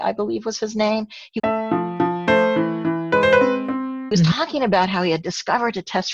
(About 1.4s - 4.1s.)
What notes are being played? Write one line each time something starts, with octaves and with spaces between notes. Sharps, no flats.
A3 E5
F3
F3
A3 C5
E3
E3
G#3 B4
C5
B4
C4
C4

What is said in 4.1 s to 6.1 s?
was mm-hmm. talking about how he had discovered a test